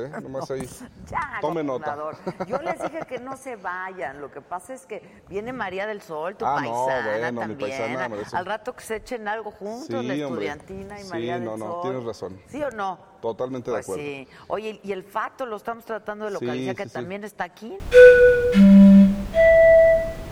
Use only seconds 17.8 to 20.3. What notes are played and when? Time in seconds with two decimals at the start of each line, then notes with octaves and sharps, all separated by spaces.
17.93 B4
18.54 G3
19.34 E5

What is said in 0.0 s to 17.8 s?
¿eh? nomás ahí. Ya, Tome nota. Yo les dije que no se vayan. Lo que pasa es que viene María del Sol, tu Ah, no, paisana bueno, mi también. paisana merece- Al rato que se echen algo juntos, Sí, la hombre. estudiantina y Sí, María no, del no, Sol. tienes razón. ¿Sí o no? Totalmente Pues de acuerdo. sí. Oye, y el Fato lo estamos tratando de Sí, localizar, que sí, también está aquí,